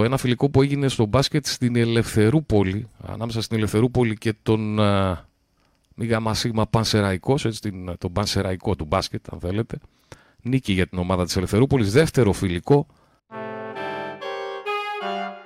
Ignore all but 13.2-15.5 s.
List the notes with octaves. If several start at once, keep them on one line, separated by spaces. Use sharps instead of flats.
A2 C3 A3
G#2 D3 G3 E4 G5 A5
G4 A#4 C5 C#5
G#4
G3 F#4 F5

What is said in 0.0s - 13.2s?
Ένα φιλικό που έγινε στο μπάσκετ στην Ελευθερούπολη, ανάμεσα στην Ελευθερούπολη και τον Μίγα Μασίγμα Πανσεραϊκός, έτσι τον Πανσεραϊκό του μπάσκετ, αν θέλετε. Νίκη για την ομάδα της Ελευθερούπολης. Δεύτερο φιλικό